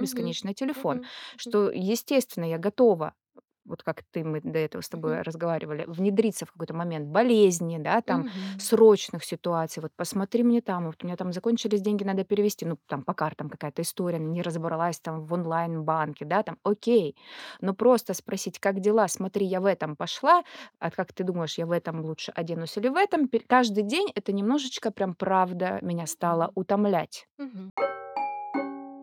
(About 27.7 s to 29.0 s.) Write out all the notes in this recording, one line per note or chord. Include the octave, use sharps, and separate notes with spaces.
G4 A#4 C#5 G5
G#5
C#4 G4 C#5 G5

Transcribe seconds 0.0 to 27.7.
бесконечно телефон. Мгм. Что, естественно, я готова вот как ты, мы до этого с тобой mm-hmm. разговаривали, внедриться в какой-то момент болезни, да, там, mm-hmm. срочных ситуаций. Вот посмотри мне там, вот у меня там закончились деньги, надо перевести, ну, там, по картам какая-то история, не разобралась там в онлайн-банке, да, там, окей. Но просто спросить, как дела, смотри, я в этом пошла, а как ты думаешь, я в этом лучше оденусь или в этом, каждый день это немножечко прям правда меня стало утомлять, mm-hmm.